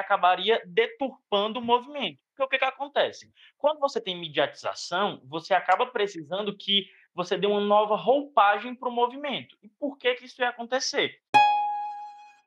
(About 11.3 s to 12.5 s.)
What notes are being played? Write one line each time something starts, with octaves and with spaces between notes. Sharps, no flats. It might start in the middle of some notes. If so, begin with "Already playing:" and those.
G#5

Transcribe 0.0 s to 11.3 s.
acabaria deturpando o movimento. Porque o que, que acontece? Quando você tem mediatização, você acaba precisando que você dê uma nova roupagem para o movimento. E por que, que isso ia acontecer?